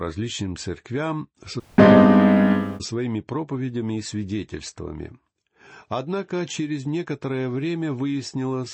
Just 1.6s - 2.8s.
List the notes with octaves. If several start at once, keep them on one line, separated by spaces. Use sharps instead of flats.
G2 G3 G#3 B3 C4 D#4